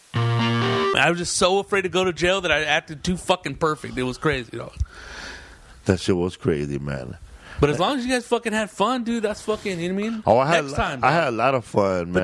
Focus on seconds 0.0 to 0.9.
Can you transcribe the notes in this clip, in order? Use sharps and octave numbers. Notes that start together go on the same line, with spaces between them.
A#2
A#3
G4